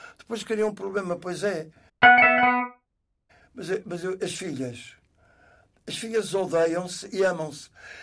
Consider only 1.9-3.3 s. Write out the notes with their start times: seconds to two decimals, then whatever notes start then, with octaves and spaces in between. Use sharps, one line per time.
2.03 B3 F#5
2.18 F#5
2.22 B3 E5
2.38 F#5
2.43 B3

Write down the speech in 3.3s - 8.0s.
mas, é- mas eu- as filhas. As filhas odeiam-se e amam-se.